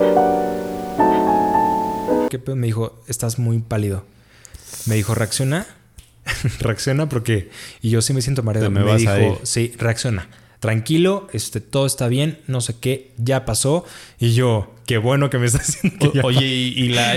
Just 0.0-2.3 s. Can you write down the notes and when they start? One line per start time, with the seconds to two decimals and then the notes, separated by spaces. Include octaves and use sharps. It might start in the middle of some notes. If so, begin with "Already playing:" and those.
Already playing: F#3 A#3 D4 G4 B4 D5
0.16 F#5
0.98 F#3 A3 C4 D#4 F#4 A5
1.27 G#5
1.54 A5
2.08 B3 D#4 G#4 B4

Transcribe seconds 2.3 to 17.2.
¿Qué? Me dijo, estás muy pálido. Me dijo, reacciona. reacciona porque... Y yo sí me siento mareado. Me dijo, sí, reacciona. Tranquilo, este, todo está bien, no sé qué, ya pasó. Y yo, qué bueno que me está diciendo que O- ya oye, y, y la,